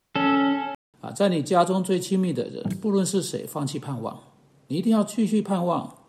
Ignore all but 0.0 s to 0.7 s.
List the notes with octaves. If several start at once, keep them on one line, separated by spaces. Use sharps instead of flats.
C#4 A4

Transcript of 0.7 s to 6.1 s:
啊，在你家中最亲密的人，不论是谁，放弃盼望。你一定要继续盼望。